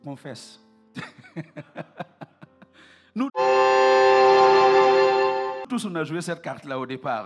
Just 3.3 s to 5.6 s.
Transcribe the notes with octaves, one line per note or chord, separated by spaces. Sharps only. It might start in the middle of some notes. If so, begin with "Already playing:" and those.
G4 C5 A5